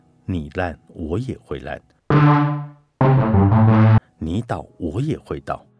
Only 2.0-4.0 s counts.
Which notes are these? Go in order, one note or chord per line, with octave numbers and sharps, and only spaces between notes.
D3
C3
A2
G2
A2
A2